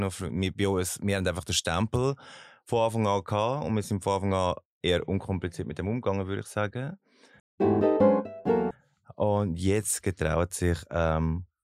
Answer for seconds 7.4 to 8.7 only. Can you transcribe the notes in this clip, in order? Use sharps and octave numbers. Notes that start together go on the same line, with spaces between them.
E2 G#2 A3 E4 F#4 G4
D#4 G4 A4 B4 D#5
F#3 G#3 C#4 D4 B4 C5
E5
E2 F#3 A#3 F#4 A4 A#4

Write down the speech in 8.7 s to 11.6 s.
Und jetzt getraut sich ähm,